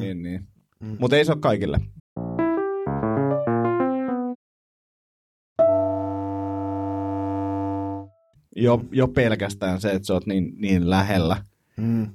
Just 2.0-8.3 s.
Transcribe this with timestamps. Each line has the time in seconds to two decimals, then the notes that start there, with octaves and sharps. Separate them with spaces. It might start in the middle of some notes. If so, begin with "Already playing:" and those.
2.16 A#1
2.39 E4
2.57 G4
2.86 C#2
3.03 A2
3.17 C#3
3.31 D5
3.47 A#2
3.65 F4
3.80 C4
4.08 B3
5.59 G2 E5